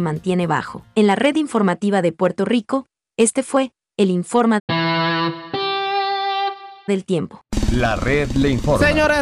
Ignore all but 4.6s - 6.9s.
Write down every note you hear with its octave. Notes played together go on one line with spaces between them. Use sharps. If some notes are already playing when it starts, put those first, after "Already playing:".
E3
G4